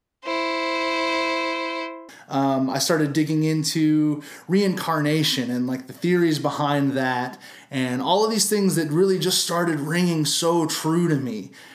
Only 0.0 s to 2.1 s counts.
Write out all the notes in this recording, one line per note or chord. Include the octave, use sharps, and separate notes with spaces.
E4 C5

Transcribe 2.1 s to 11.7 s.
Um, I started digging into reincarnation and like the theories behind that, and all of these things that really just started ringing so true to me